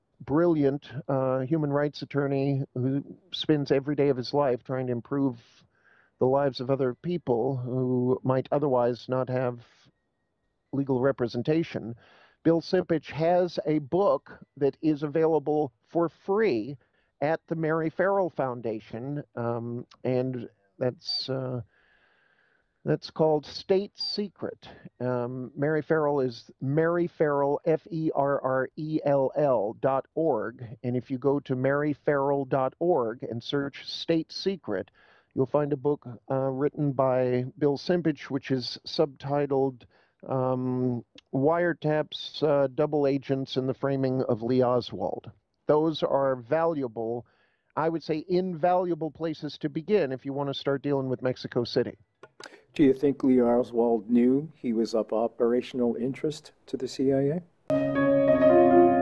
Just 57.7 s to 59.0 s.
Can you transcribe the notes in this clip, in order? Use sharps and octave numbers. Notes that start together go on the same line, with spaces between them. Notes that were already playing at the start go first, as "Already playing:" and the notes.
Already playing: C#3 D#5
C#3 C#5
F2 D#5
C#5
D#5
F4
F2
F4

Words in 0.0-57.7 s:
brilliant uh, human rights attorney who spends every day of his life trying to improve the lives of other people who might otherwise not have legal representation. Bill Simpich has a book that is available for free at the Mary Ferrell Foundation, um, and that's uh, that's called State Secret. Um, Mary Farrell is Mary Ferrell, F E R R E L L dot org. And if you go to maryferrell.org and search State Secret, you'll find a book uh, written by Bill Simpich, which is subtitled um, Wiretaps, uh, Double Agents, and the Framing of Lee Oswald. Those are valuable, I would say, invaluable places to begin if you want to start dealing with Mexico City. Do you think Lee Oswald knew he was of operational interest to the CIA?